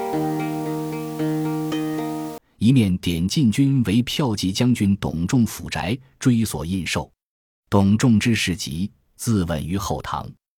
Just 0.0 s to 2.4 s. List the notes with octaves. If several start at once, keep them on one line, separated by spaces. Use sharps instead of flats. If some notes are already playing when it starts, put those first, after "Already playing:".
Already playing: G3 A#3
D#3
A#3
D#3
A#3
D#3
A#3
D#3 D#5
A#3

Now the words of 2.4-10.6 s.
一面点禁军为骠骑将军董仲府宅追索印绶。董仲之事急，自刎于后堂。